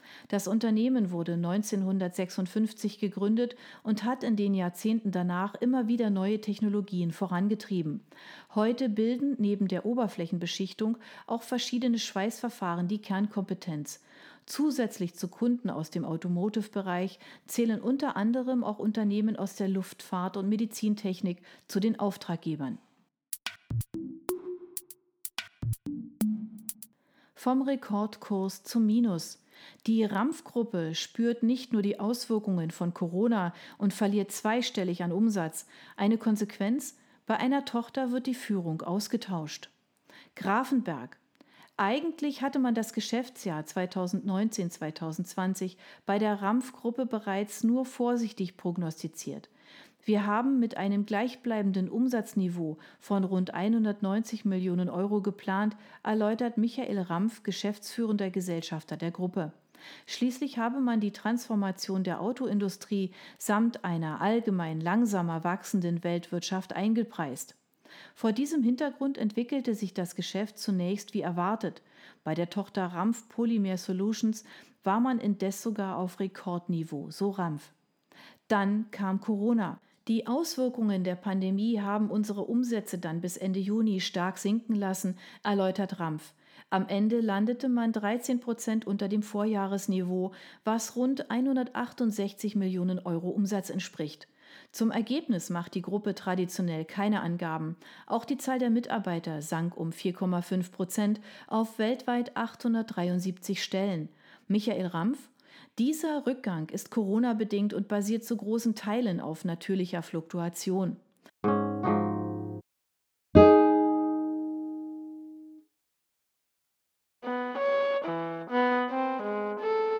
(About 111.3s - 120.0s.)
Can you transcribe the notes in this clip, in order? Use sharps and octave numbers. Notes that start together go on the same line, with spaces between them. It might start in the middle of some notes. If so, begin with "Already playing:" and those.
G#2 C#4
G#2 F3 D#4 F#4
D#4 G#4
B3
C#5
E3
B3
C4
G#3
A4